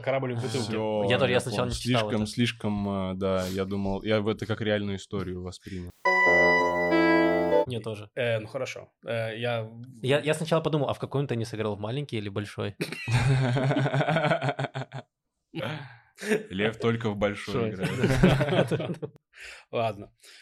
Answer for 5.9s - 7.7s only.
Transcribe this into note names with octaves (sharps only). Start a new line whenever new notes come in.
F#3 B5
F2
F2
E4
D4 B4